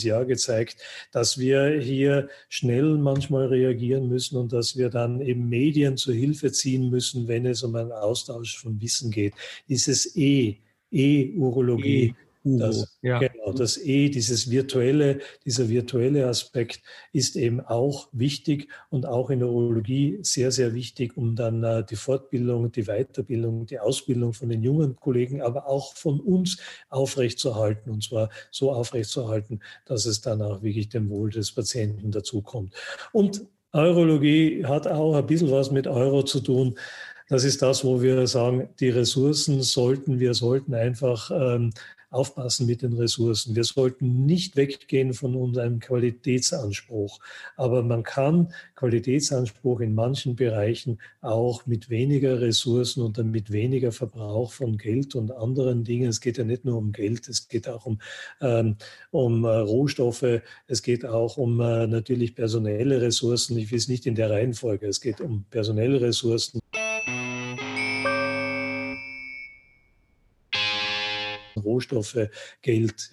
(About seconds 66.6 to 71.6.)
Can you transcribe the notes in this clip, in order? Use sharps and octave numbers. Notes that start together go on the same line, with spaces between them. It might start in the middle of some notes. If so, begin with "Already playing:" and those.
A4 E5 E7
B2 B3
C4 G#4
C#7 D7
C#5 D6 G6
G#4 C5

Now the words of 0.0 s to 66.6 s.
Jahr gezeigt, dass wir hier schnell manchmal reagieren müssen und dass wir dann eben Medien zur Hilfe ziehen müssen, wenn es um einen Austausch von Wissen geht. Dieses E, E-Urologie. E Ugo. Das, ja. Genau, das E, dieses virtuelle, dieser virtuelle Aspekt ist eben auch wichtig und auch in der Urologie sehr, sehr wichtig, um dann äh, die Fortbildung, die Weiterbildung, die Ausbildung von den jungen Kollegen, aber auch von uns aufrechtzuerhalten und zwar so aufrechtzuerhalten, dass es dann auch wirklich dem Wohl des Patienten dazukommt. Und Eurologie hat auch ein bisschen was mit Euro zu tun. Das ist das, wo wir sagen, die Ressourcen sollten, wir sollten einfach ähm, aufpassen mit den Ressourcen. Wir sollten nicht weggehen von unserem Qualitätsanspruch. Aber man kann Qualitätsanspruch in manchen Bereichen auch mit weniger Ressourcen und dann mit weniger Verbrauch von Geld und anderen Dingen. Es geht ja nicht nur um Geld, es geht auch um, ähm, um äh, Rohstoffe, es geht auch um äh, natürlich personelle Ressourcen. Ich will es nicht in der Reihenfolge. Es geht um personelle Ressourcen,